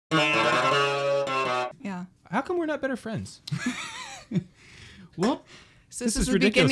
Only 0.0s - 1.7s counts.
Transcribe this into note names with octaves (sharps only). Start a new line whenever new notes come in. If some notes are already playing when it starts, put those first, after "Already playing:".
D#3
D3
A2
A#2
B2
C3
C#3
C3
B2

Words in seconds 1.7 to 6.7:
Yeah. How come we're not better friends? well, So this, this, is, the ridiculous.